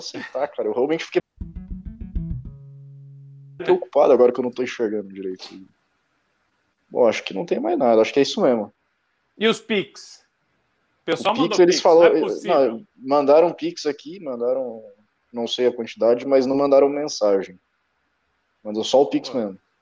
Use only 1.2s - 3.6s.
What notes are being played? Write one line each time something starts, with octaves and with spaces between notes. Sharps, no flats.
E3
F#3
F#3
A3
F#3
E3
B2
C#3